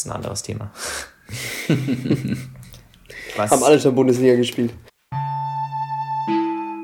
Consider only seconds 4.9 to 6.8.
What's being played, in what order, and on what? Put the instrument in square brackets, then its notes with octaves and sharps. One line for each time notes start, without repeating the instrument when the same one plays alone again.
[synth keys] C#3 [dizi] A5
[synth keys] G#3 E4 D#7